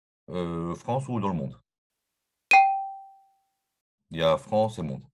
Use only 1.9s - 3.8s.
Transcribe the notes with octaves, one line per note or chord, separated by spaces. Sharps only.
G5 D#7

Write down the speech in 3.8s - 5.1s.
il y a France et monde.